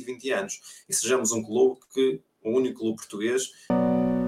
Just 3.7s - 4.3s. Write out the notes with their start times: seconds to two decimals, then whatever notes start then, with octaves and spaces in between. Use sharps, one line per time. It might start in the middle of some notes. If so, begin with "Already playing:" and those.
Already playing: B2 F#3 B3 F#4 D5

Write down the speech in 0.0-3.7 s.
20 anos, e sejamos um clube que, o único clube português,